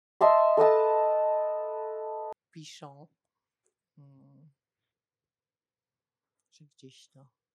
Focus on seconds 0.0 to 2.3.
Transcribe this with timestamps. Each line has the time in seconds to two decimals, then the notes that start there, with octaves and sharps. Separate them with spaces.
0.21 D#5 E5 A5 C6
0.57 A4 B4 D#5 A5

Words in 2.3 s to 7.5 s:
piszą. mm, że gdzieś to.